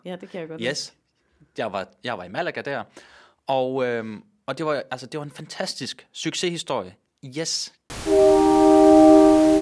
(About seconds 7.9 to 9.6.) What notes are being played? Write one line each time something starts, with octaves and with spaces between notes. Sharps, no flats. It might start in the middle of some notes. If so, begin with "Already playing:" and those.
D#4 G4